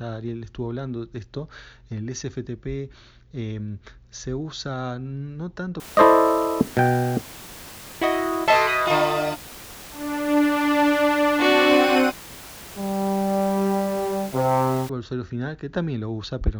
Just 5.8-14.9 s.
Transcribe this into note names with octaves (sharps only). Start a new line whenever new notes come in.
E4 A4 C5 D5 D#5
B2 G5
E4 F#4 D#5
B2 A4 D#5 E5 A5 C6
B5 D#6
D3 F4
D4
C4 F#4 D5 F#5 D#7
G3
C3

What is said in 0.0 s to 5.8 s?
ya Ariel estuvo hablando de esto. El SFTP Em, se usa no tanto